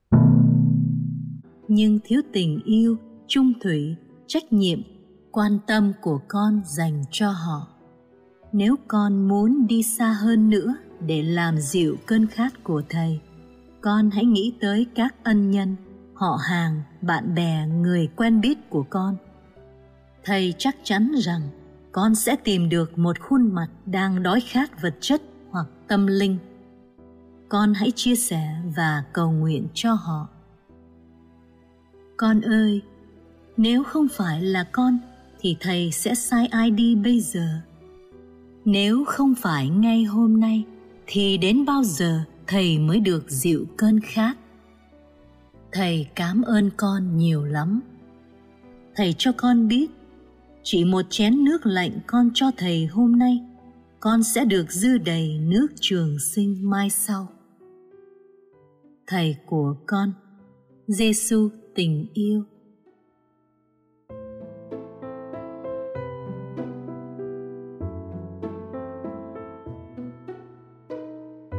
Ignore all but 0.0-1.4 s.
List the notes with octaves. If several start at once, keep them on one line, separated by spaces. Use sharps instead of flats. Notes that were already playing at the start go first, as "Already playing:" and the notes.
B2 D#3 A3 B3